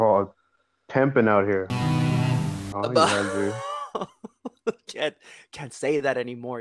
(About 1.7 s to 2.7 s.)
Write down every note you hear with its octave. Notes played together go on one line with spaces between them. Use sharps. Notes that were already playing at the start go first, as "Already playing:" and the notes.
Already playing: G2 B2
D#3
G2
G2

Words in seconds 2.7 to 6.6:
huh? Are can't can't say that anymore,